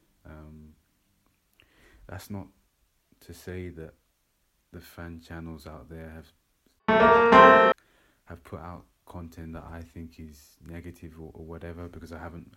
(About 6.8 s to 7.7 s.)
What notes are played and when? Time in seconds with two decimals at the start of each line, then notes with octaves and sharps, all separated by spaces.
6.88 A3
7.00 A#3
7.32 A3 C4